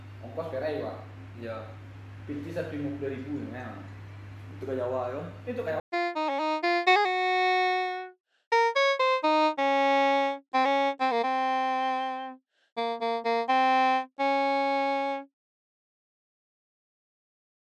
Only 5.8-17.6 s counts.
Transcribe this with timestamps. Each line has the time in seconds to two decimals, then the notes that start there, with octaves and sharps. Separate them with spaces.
5.93 F4
6.15 D#4
6.29 C#4
6.40 D#4
6.63 F4
6.87 F#4
6.96 G#4
7.05 F#4
8.52 A#4
8.76 C#5
8.99 C5
9.23 D#4
9.58 C#4
10.54 C4
10.65 C#4
11.00 C4
11.12 A#3
11.23 C4
12.77 A#3
13.01 A#3
13.25 A#3
13.49 C4
14.19 C#4